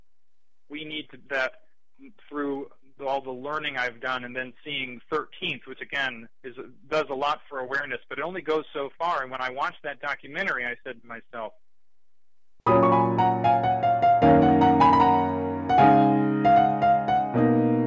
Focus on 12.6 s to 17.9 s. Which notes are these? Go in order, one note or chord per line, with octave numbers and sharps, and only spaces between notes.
A#2 F#3 C#4 B5 D#6
C#6
G#5 B5
F#5 A#5
F5 G#5
F#5
F5
F5
F#2 D#3 A#3 C#4 F5
F#5
F#5 A#5
G#5 B5
B5
F#5 A#5
F#5
C#3 G#3 D#4 F5 G#5
F5
F#5
F5
F#5
B2 A#3 D#4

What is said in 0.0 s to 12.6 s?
we need to that through all the learning I've done and then seeing 13th, which again is does a lot for awareness, but it only goes so far. And when I watched that documentary, I said to myself,